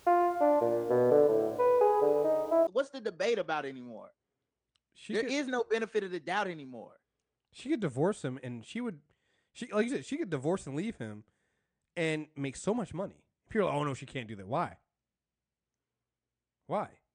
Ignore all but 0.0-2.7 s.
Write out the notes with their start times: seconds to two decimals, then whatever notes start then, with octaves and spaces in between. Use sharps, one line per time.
0.07 F4
0.41 D4
0.61 A#2
0.90 B2
1.11 D3
1.29 A2
1.59 B4
1.81 G#4
2.02 D3
2.24 D#4
2.51 E4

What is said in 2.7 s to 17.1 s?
What's the debate about anymore? She There could, is no benefit of the doubt anymore. she could divorce him and she would she like you said, she could divorce and leave him and make so much money. People are like, oh no, she can't do that. Why? Why?